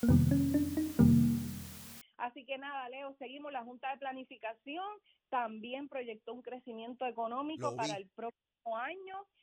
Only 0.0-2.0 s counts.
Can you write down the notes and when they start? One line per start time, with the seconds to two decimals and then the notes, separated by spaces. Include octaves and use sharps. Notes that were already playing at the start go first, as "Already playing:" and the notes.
0.03 A#3
0.09 F2 C3 D#3 G3 B3
0.31 C#4
0.54 D4
0.77 D#4
0.99 F2 C3 D#3 G3 A#3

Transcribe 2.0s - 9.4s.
Así que nada, Leo, seguimos. La Junta de Planificación también proyectó un crecimiento económico para el próximo año.